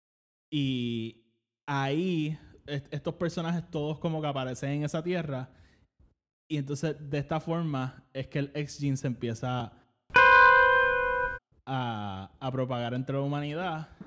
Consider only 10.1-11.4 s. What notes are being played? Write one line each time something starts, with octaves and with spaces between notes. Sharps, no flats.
B4 C5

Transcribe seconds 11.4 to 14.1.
a, a propagar entre la humanidad.